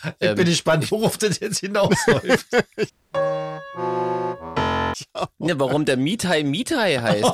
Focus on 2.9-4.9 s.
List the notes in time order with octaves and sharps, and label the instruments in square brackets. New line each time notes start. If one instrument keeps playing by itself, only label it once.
[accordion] D#3 [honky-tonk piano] C#5
[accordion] B2 F3
E2
[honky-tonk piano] F1 [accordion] A5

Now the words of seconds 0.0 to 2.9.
Ich Ähm, bin gespannt, worauf das jetzt hinausläuft.